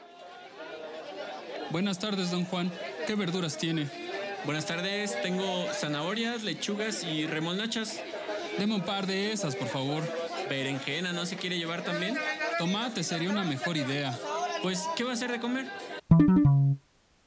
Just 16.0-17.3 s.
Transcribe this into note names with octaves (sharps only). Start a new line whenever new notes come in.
E3
D4
F#3
D4
C#3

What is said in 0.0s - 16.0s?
Buenas tardes, don Juan. ¿Qué verduras tiene? Buenas tardes, tengo zanahorias, lechugas y remolachas. Deme un par de esas, por favor. Berenjena, ¿no se quiere llevar también? Tomate sería una mejor idea. Pues, ¿qué va a hacer de comer?